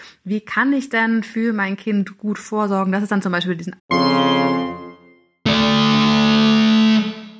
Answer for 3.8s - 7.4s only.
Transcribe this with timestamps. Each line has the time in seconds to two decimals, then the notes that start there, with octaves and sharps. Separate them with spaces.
3.91 F2 C#3 C6
5.46 A3 D5